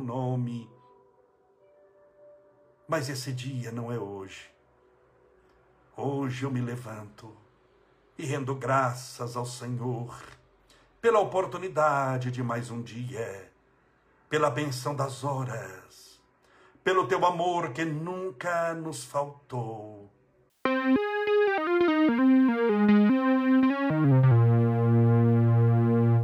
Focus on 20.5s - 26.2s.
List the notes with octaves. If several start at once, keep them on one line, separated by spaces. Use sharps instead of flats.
C4
G#4
G#4
G4
D#4
F4
F4
D#4
A#3
C4
A#3
G#3
G#3
C4
C4
C#4
D#3
C#3
C3
C3
A#2